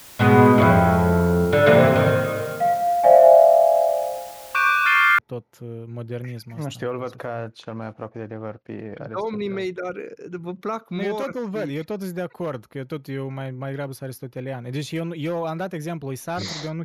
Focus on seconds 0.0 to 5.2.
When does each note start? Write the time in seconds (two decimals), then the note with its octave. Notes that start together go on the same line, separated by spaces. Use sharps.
0.19 B2 G#3 B3
0.58 F2 C#4 E4
1.53 D3
1.66 C3 E3 A#3
1.96 D#3
2.60 F5
3.03 C5 D5 E5 F5 G#5
4.55 C#6 D6 F#6 G6 D7 D#7
4.85 F6 A6 C7 D#7 G7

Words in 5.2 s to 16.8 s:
tot uh, modernismul nu ăsta. știu, eu îl văd ca cel mai aproape de adevăr pe Aristotel. Domnii mei, dar uh, vă plac Nu, eu tot îl morții. văd, eu tot sunt de acord, că eu tot eu mai, mai degrabă sunt aristotelian. Deci eu, nu- eu am dat exemplul lui Sartre, dar eu nu